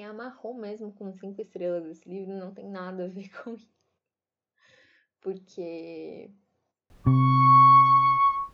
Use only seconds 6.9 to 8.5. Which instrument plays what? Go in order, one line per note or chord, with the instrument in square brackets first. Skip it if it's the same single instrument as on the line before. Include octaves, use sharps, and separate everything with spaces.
[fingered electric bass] C3 [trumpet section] C#6